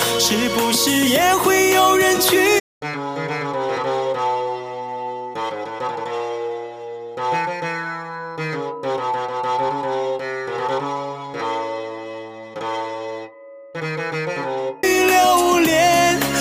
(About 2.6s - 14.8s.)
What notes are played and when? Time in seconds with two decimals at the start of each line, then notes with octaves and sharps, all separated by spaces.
2.82 D3
2.93 C#3
3.16 D#3
3.28 D3
3.41 C#3
3.53 C3
3.69 A#2
3.77 B2
3.84 C3
4.14 B2
5.35 A2
5.51 G#2
5.65 A2
5.80 B2
5.89 A#2
5.97 A2
6.05 A#2
7.17 B2
7.32 E3
7.47 F3
7.62 E3
8.38 D#3
8.53 C#3
8.83 C3
8.98 B2
9.14 B2
9.28 B2
9.43 B2
9.59 C3
9.70 C#3
9.83 C3
10.19 C3
10.47 A#2
10.58 B2
10.69 C3
10.80 C#3
11.34 A#2
11.39 A2
12.56 G#2
12.61 A2
13.75 E3
13.82 D#3
13.97 E3
14.12 D#3
14.27 F3
14.36 C#3
14.43 C3